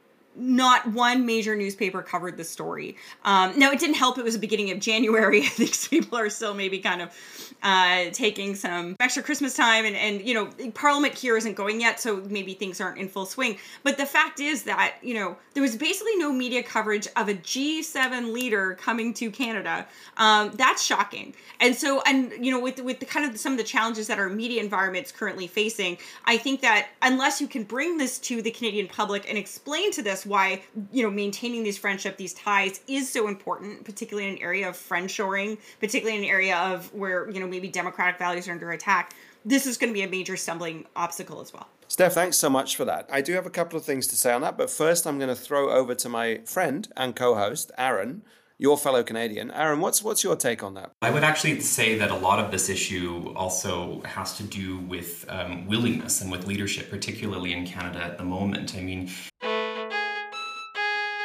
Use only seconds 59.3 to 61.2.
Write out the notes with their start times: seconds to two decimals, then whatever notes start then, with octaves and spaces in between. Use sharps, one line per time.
59.41 A3 B4
59.90 G#4
60.33 E6
60.75 G#4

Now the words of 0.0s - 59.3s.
not one major newspaper covered the story. Um, now, it didn't help. It was the beginning of January. I think people are still maybe kind of uh, taking some extra Christmas time, and, and you know, Parliament here isn't going yet, so maybe things aren't in full swing. But the fact is that you know there was basically no media coverage of a G7 leader coming to Canada. Um, that's shocking. And so, and you know, with with the kind of some of the challenges that our media environment is currently facing, I think that unless you can bring this to the Canadian public and explain to this why you know maintaining these friendship, these ties is so important, particularly in an area of friendshoring, particularly in an area of where you know maybe democratic values are under attack. This is going to be a major stumbling obstacle as well. Steph, thanks so much for that. I do have a couple of things to say on that, but first I'm going to throw over to my friend and co-host Aaron your fellow Canadian. Aaron, what's what's your take on that? I would actually say that a lot of this issue also has to do with um, willingness and with leadership, particularly in Canada at the moment. I mean,